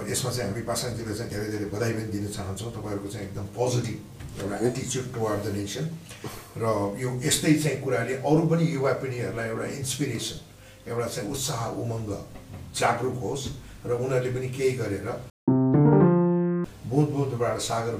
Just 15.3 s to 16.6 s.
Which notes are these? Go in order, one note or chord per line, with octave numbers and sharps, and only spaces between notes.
C3
D3
A#3
G3
F3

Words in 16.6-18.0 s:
बुँद बुँदबाट सागर